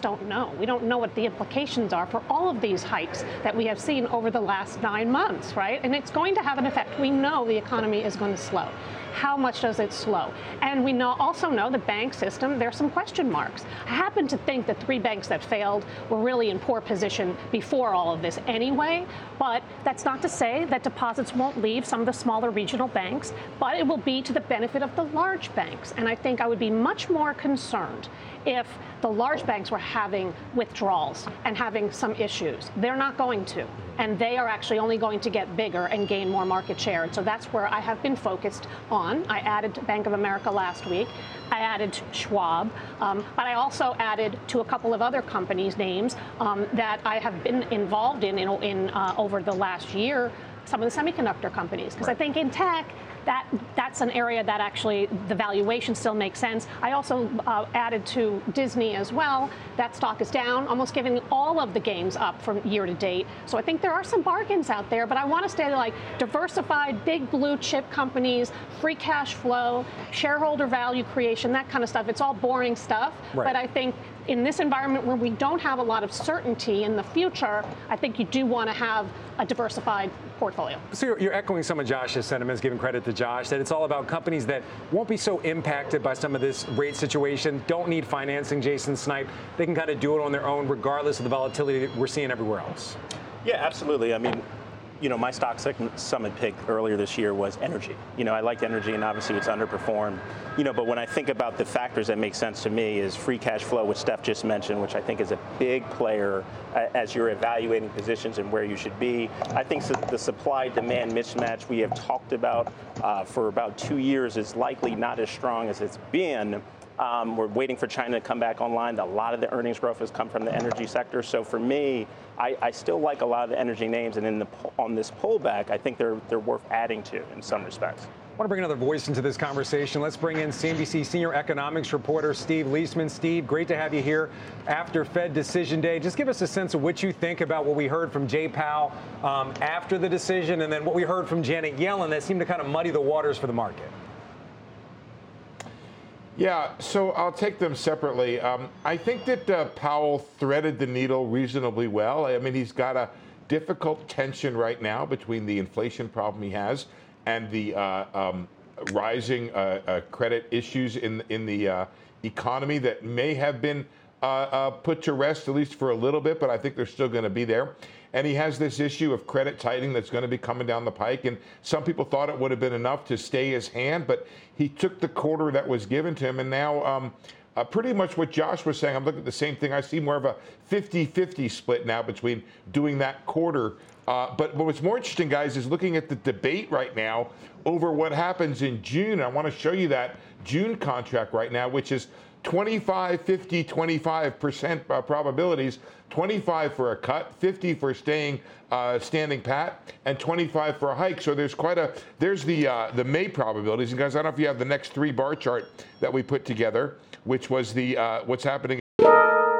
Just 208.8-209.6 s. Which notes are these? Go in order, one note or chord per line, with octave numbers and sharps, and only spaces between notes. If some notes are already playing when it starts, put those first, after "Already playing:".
A4 A#4 D#5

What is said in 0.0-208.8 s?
don't know. We don't know what the implications are for all of these hikes that we have seen over the last nine months, right? And it's going to have an effect. We know the economy is going to slow how much does it slow? And we know, also know the bank system, there's some question marks. I happen to think the three banks that failed were really in poor position before all of this anyway, but that's not to say that deposits won't leave some of the smaller regional banks, but it will be to the benefit of the large banks. And I think I would be much more concerned if the large banks were having withdrawals and having some issues. They're not going to. And they are actually only going to get bigger and gain more market share. And so that's where I have been focused on. I added Bank of America last week. I added Schwab, um, but I also added to a couple of other companies' names um, that I have been involved in in, in uh, over the last year. Some of the semiconductor companies, because right. I think in tech, that that's an area that actually the valuation still makes sense. I also uh, added to Disney as well. That stock is down, almost giving all of the games up from year to date. So I think there are some bargains out there, but I want to stay like diversified, big blue chip companies, free cash flow, shareholder value creation, that kind of stuff. It's all boring stuff, right. but I think in this environment where we don't have a lot of certainty in the future, I think you do want to have a diversified portfolio. So you're, you're, echoing some of Josh's sentiments, giving credit to Josh, that it's all about companies that won't be so impacted by some of this rate situation, don't need financing, Jason Snipe. They can kind of do it on their own, regardless of the volatility that we're seeing everywhere else. Yeah, absolutely. I mean, you know, my stock summit pick earlier this year was energy. You know, I liked energy, and obviously it's underperformed. You know, but when I think about the factors that make sense to me is free cash flow, which Steph just mentioned, which I think is a big player as you're evaluating positions and where you should be. I think the supply-demand mismatch we have talked about uh, for about two years is likely not as strong as it's been. Um, we're waiting for China to come back online. A lot of the earnings growth has come from the energy sector. So for me, I, I still like a lot of the energy names, and in the, on this pullback, I think they're they're worth adding to in some respects. I want to bring another voice into this conversation. Let's bring in CNBC senior economics reporter Steve Liesman. Steve, great to have you here after Fed decision day. Just give us a sense of what you think about what we heard from Jay Powell um, after the decision, and then what we heard from Janet Yellen that seemed to kind of muddy the waters for the market. Yeah, so I'll take them separately. Um, I think that uh, Powell threaded the needle reasonably well. I mean, he's got a difficult tension right now between the inflation problem he has and the uh, um, rising uh, uh credit issues in in the uh, economy that may have been uh, put to rest at least for a little bit, but I think they're still going to be there. And he has this issue of credit tightening that's going to be coming down the pike. And some people thought it would have been enough to stay his hand, but he took the quarter that was given to him, and now. Um, uh, pretty much what Josh was saying. I'm looking at the same thing. I see more of a 50 50 split now between doing that quarter. Uh, but what's more interesting, guys, is looking at the debate right now over what happens in June. I want to show you that June contract right now, which is 25, 50, 25% uh, probabilities, 25 for a cut, 50 for staying uh, standing pat, and 25 for a hike. So there's quite a there's the uh, the May probabilities. And guys, I don't know if you have the next three bar chart that we put together, which was the uh, what's happening